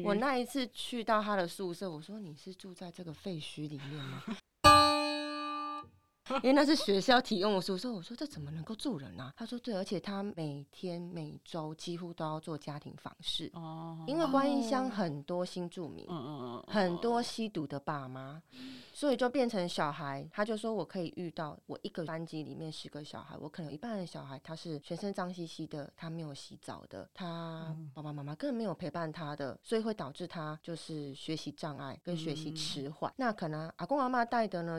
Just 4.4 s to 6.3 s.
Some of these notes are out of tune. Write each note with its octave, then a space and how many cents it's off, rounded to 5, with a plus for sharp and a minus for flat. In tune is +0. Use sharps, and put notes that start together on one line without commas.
D4 +15 G#5 +0